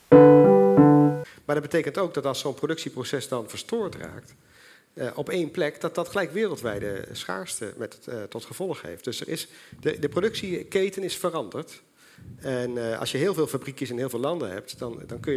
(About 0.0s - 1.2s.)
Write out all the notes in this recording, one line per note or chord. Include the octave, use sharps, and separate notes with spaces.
D3 B4
G3
D3